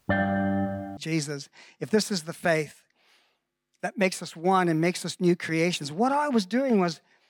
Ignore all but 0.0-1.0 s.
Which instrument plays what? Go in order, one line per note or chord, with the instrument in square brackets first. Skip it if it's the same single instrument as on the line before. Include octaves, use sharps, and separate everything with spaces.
[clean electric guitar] G2 D5 F5 G5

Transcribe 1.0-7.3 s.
Jesus, if this is the faith that makes us one and makes us new creations, what I was doing was